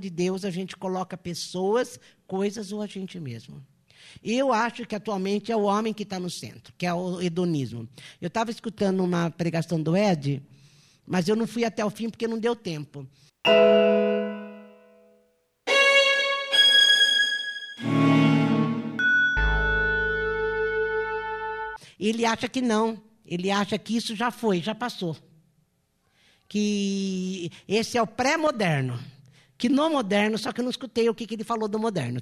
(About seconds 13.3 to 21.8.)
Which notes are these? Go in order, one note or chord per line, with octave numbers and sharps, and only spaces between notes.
G#3 B4 E5 E7 F7
C#5
G#6
A#2 D#3 A3 C#4
F#6
G#1 A4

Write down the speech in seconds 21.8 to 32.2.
Ele acha que não. Ele acha que isso já foi, já passou. Que esse é o pré-moderno que no moderno, só que eu não escutei o que, que ele falou do moderno,